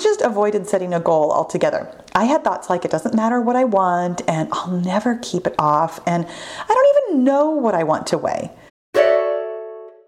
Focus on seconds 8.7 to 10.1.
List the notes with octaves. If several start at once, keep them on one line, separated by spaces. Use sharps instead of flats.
F#4 A4 C#5 D5 E5